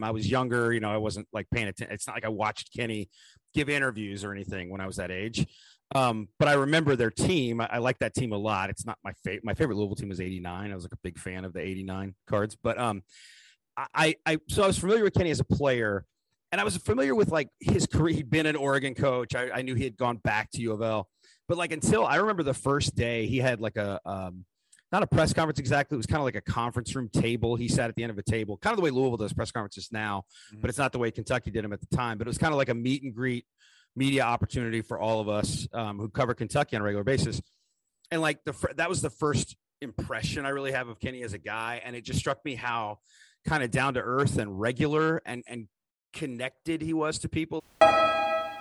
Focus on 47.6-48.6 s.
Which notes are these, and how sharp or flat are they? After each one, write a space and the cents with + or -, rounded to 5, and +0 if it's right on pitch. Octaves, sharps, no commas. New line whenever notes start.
E5 -30 G#5 -35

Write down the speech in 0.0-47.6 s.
I was younger, you know, I wasn't like paying attention. It's not like I watched Kenny give interviews or anything when I was that age. Um, but I remember their team. I, I like that team a lot. It's not my favorite. My favorite Louisville team was '89. I was like a big fan of the '89 cards. But um, I, I so I was familiar with Kenny as a player, and I was familiar with like his career. He'd been an Oregon coach. I, I knew he had gone back to U of L. But like until I remember the first day, he had like a um, not a press conference exactly. It was kind of like a conference room table. He sat at the end of a table, kind of the way Louisville does press conferences now, mm-hmm. but it's not the way Kentucky did them at the time. But it was kind of like a meet and greet media opportunity for all of us um, who cover Kentucky on a regular basis. And like the that was the first impression I really have of Kenny as a guy, and it just struck me how kind of down to earth and regular and and connected he was to people.